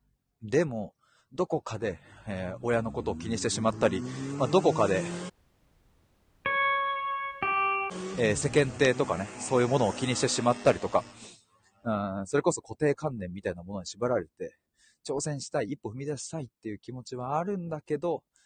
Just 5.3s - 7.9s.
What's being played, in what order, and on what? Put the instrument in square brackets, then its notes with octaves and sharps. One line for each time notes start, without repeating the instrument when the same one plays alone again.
[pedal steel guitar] C#5
G4